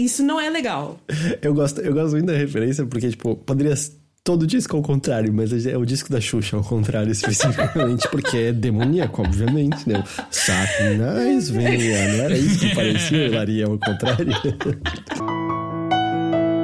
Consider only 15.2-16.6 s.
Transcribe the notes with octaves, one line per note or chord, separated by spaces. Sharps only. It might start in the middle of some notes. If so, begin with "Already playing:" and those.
Already playing: A2 C#6
E3 B5
A2 C#6
E3
A2 F#5
E3
A2 E5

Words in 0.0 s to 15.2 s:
isso não é legal. Eu gosto, eu gosto muito da referência porque, tipo, poderia todo disco ao contrário, mas é o disco da Xuxa ao contrário, especificamente, porque é demoníaco, obviamente, né? Satanás venha, não era isso que parecia, Laria, ao contrário.